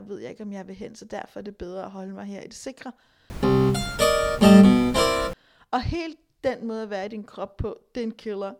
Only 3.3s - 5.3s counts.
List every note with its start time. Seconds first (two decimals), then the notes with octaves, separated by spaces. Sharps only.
3.43 C2
3.75 F5
3.99 A#4 D5 D#5 C#6 D#6
4.41 A2 G3 D#5 A5
4.64 B2
4.95 C4 E4 A#4 D5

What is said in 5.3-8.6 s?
Og helt den måde at være i din krop på, det er en killer.